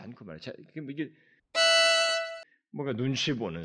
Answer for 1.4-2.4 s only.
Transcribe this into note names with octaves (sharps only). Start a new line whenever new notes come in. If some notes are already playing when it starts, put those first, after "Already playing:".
E5 F#6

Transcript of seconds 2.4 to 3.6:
뭔가 눈치 보는